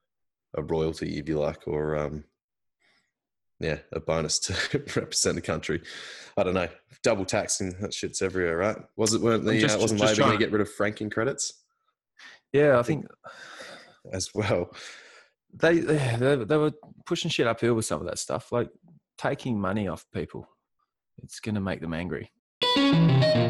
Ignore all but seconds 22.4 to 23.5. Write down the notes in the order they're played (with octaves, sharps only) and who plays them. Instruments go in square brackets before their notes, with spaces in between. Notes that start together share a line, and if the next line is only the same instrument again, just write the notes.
[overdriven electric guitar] B4
C#4
E3
C3
D#5
A#2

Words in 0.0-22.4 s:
a royalty, if you like, or um, yeah, a bonus to represent the country. I don't know. Double taxing that shit's everywhere, right? Was it weren't the Just- uh, wasn't Labor going to get rid of franking credits Yeah, I think as well? they, they they were pushing shit uphill with some of that stuff, like taking money off people. It's going to make them angry.